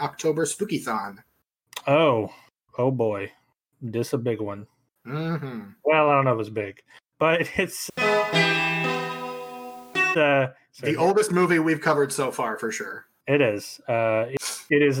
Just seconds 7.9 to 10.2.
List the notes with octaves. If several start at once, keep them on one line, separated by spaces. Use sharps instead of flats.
G#3 B3
E3 G4
B3
F#4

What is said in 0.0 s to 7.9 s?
October Spookython? Oh, oh boy, this a big one. hmm Well, I don't know if it's big, but it's